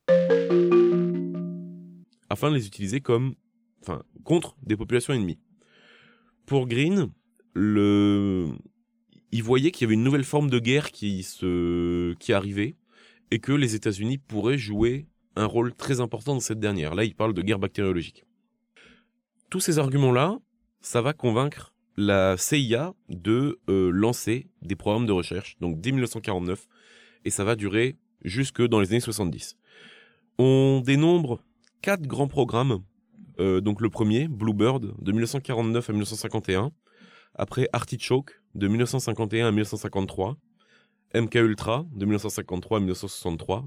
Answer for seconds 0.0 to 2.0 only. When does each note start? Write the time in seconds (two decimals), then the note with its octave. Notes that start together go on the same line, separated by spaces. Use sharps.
0.08 F3 C5
0.29 C#4 A#4
0.50 F3 F4
0.71 A#3 F4
0.92 F3
1.14 C#4
1.34 F3